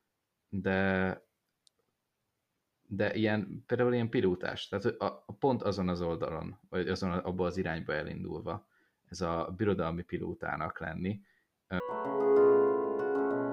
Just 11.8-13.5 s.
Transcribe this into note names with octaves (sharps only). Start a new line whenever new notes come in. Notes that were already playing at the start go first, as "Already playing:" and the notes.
Already playing: B4 C#5
F#3 A3
C#3
F3 A3 G#4
B2 F4
A3
A2
G#3
C#3 F#4
F3 A3 C#4
B2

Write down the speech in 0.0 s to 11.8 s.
de de ilyen, például ilyen pilótás, tehát a, a pont azon az oldalon, vagy azon abba az irányba elindulva, ez a birodalmi pilótának lenni,